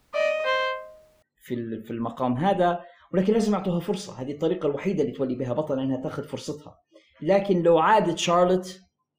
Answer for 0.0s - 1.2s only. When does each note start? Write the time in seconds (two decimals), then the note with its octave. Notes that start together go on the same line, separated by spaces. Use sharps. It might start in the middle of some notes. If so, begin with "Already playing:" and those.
0.14 D5 D#5
0.45 C5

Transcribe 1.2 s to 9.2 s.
في في المقام هذا. ولكن لازم يعطوها فرصة. هذه الطريقة الوحيدة اللي تولي بها بطلة أنها تأخذ فرصتها. لكن لو عادت شارلوت